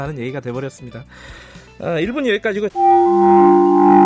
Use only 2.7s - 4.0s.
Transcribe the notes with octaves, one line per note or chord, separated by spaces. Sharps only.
F4 G5
F4 A#5
G3 C6
F4 A#5
D4 C6
D4 A#5
D4 G#5
G3 G5